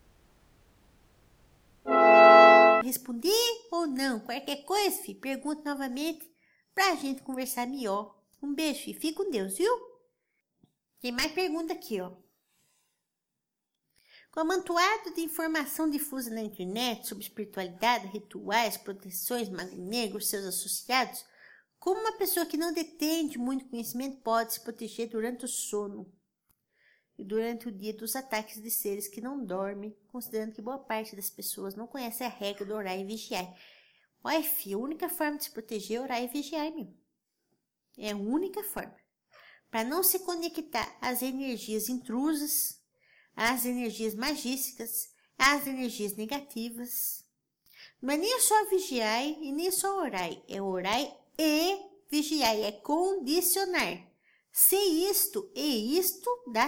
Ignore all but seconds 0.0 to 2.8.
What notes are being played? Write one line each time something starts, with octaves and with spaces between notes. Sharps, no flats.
A3 C4 F4 G#4 B4 E5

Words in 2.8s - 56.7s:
respondi ou não? Qualquer coisa, filho, pergunta novamente pra gente conversar melhor. Um beijo, filho. Fique com Deus, viu? Tem mais pergunta aqui, ó. Com a amontoado de informação difusa na internet sobre espiritualidade, rituais, proteções, mago negro, seus associados, como uma pessoa que não detém de muito conhecimento pode se proteger durante o sono? e durante o dia dos ataques de seres que não dormem, considerando que boa parte das pessoas não conhece a regra do orar e vigiar. Olha, filho, a única forma de se proteger é orar e vigiar, meu. É a única forma. Para não se conectar às energias intrusas, às energias magísticas, às energias negativas. Não é nem só vigiar e nem só orar, é orar e vigiar, é condicionar. Se isto e isto dá